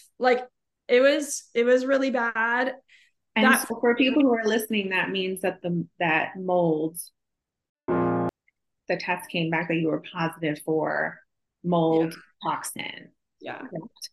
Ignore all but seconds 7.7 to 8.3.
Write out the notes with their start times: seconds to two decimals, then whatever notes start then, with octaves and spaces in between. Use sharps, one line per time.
7.88 A#2 F3 G#3 C4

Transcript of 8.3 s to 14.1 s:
the test came back that you were positive for mold yeah. toxin. Yeah.